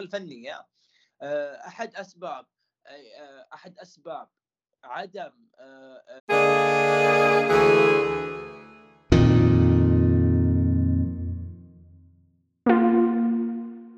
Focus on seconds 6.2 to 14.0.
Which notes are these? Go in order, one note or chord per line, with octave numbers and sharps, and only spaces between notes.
D3 A#3 D4 G#4 D#5
D2 E3 A3 G#4
F2 A#2 D#3
A#3 F4